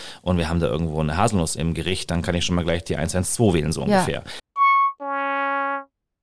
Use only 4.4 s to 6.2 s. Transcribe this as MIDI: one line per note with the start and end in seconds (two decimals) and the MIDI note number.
4.56 4.89 85
5.01 5.80 61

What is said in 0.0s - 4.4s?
und wir haben da irgendwo eine Haselnuss im Gericht, dann kann ich schon mal gleich die 112 wählen, so Ja.